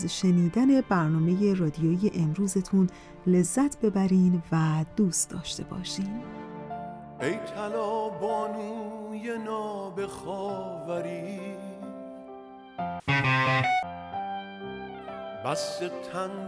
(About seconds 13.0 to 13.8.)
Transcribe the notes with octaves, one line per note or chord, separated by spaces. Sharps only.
C#3
C3
C3
F#5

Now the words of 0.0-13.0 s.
شنیدن برنامه رادیویی امروزتون لذت ببرین و دوست داشته باشین. ای طلا بانوی نابخاوری